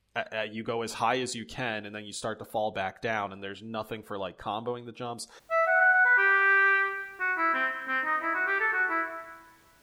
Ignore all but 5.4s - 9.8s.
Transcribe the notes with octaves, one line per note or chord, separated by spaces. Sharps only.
E5
F#5
F#5
F#5
B4
G4
F#4
E4
C4
C4
D#4
E4
F#4
G4
A4
F#4
E4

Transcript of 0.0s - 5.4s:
Uh, you go as high as you can and then you start to fall back down and there's nothing for like comboing the jumps.